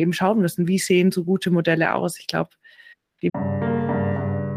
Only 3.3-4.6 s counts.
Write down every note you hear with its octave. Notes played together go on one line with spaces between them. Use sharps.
G2 C#3
A#3
G2
G2